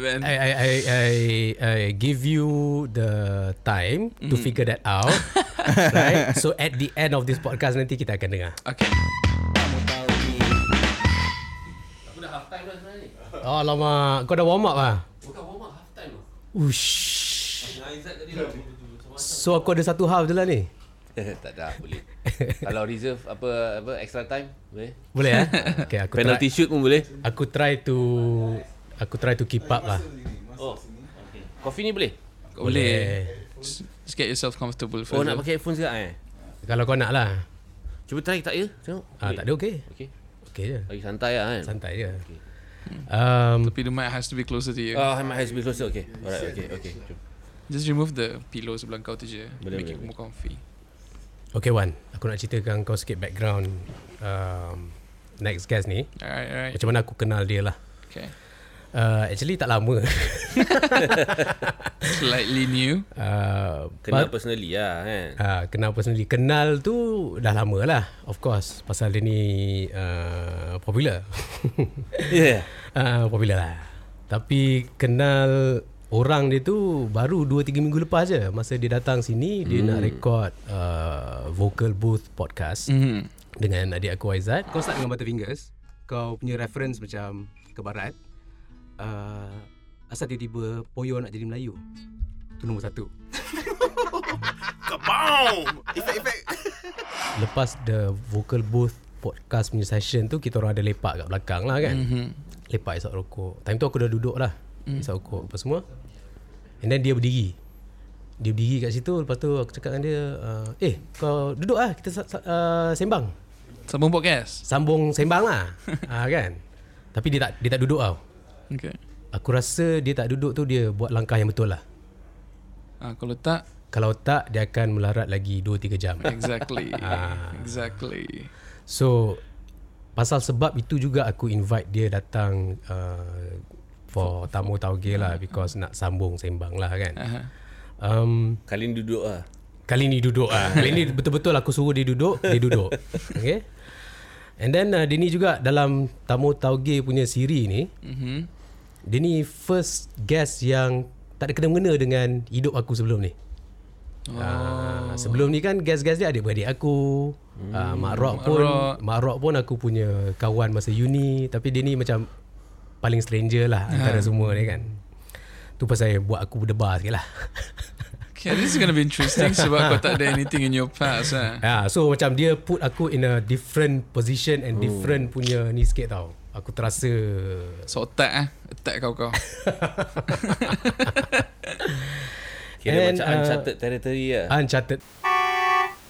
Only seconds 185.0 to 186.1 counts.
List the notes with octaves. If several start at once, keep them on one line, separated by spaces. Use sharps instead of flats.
F#4 G4 A5 B5 C#6 D6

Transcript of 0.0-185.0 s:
man. I, I, I, I, I give you the time To figure that out Right? So at the end of this podcast Nanti kita akan dengar. Okay. Oh lama. Kau dah warm up lah Bukan warm up half time. Ush So aku ada satu half je lah ni tak ada boleh. Kalau reserve apa apa extra time boleh. Boleh eh Okay aku Penalty try, shoot pun boleh. Aku try to Aku try to keep up lah Oh. Okay. Coffee ni boleh? Kau boleh. Just just get yourself comfortable first. Oh nak pakai headphones ke eh? Kalau kau nak lah Cuba try tak ya? Tengok. ah, Tak ada okay Okey. Okay je Lagi santai lah kan. Santai je um, Tapi the mic has to be closer to you. Oh, my has to be closer. Okay. Alright, okay, okay. Jom. Just remove the pillow sebelah kau tu je. Boleh, Make it boleh, more comfy. Okay Wan Aku nak ceritakan kau sikit background um, Next guest ni Alright, alright. Macam mana aku kenal dia lah Okay. uh, Actually tak lama Slightly new. uh, Kenal but- personally lah kan. uh, Kenal personally Kenal tu dah lama lah Of course Pasal dia ni uh, Popular Yeah. uh, Popular lah Tapi kenal orang dia tu baru 2-3 minggu lepas je. Masa dia datang sini dia nak record uh, vocal booth podcast Mhm. dengan adik aku Aizat. Kau start dengan Butterfingers. Kau punya reference macam ke barat. Uh, asal tiba-tiba Poyo nak jadi Melayu? Tu nombor satu. Lepas the vocal booth podcast punya session tu kita orang ada lepak kat belakang lah kan. Mm-hmm. lepak isap rokok. Time tu aku dah duduk lah mm. isap rokok apa semua and then dia berdiri dia berdiri kat situ lepas tu aku cakap dengan dia uh, eh kau duduk lah kita uh, sembang Sambung podcast. sambung sembang lah uh, kan tapi dia tak dia tak duduk tau Okay. aku rasa dia tak duduk tu dia buat langkah yang betul lah Ah, kalau tak, kalau tak dia akan melarat lagi 2-3 jam exactly. exactly. So Pasal sebab itu juga aku invite dia datang uh, For tamu tauge lah Because nak sambung sembang lah kan Aha. um, Kali ni duduk lah. Kali ni duduk lah Kali ni betul-betul aku suruh dia duduk Dia duduk Okay And then uh, dia ni juga dalam tamu tauge punya siri ni Mhm. Dia ni first guest yang tak ada kena-mengena dengan hidup aku sebelum ni Oh. Uh, sebelum ni kan guest-guest dia adik-beradik aku. Hmm, uh, Mak Rock pun Rock. Mak Rock pun aku punya kawan masa uni tapi dia ni macam paling stranger lah antara semua ni kan. Tu pasal buat aku berdebar sikit lah. Okay, this is gonna be interesting sebab kau tak ada anything in your past eh. Ha, so macam dia put aku in a different position and different punya ni sikit tau. Aku terasa So attack eh. Attack kau-kau. Kira And, macam uh, uncharted territory lah. uncharted